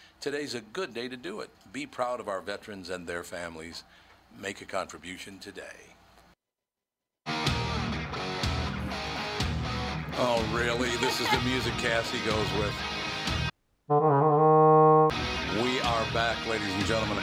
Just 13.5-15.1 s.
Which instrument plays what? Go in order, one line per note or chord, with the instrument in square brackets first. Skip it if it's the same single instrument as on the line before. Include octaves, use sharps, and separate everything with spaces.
[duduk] D3
D#3
C#3
D#3
D3
D#3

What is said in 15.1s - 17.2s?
We are back, ladies and gentlemen.